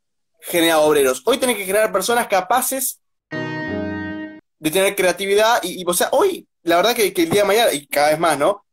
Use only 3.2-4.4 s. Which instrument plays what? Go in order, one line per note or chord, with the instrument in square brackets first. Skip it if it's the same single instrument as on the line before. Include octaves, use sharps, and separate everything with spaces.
[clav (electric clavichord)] B2 D#3 [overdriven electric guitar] D#4
[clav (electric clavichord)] F#2 G#3